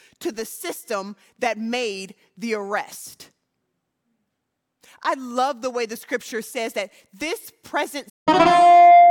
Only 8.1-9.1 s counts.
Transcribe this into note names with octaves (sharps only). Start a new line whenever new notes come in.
D#4
F#4
E4
F4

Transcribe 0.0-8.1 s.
to the system that made the arrest. I love the way the scripture says that this present